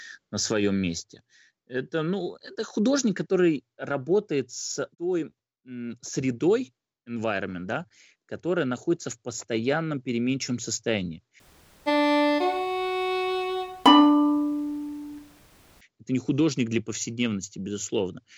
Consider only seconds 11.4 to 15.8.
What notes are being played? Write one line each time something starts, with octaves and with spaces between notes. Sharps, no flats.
D4
F#4
D4 B5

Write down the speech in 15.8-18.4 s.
Это не художник для повседневности, безусловно.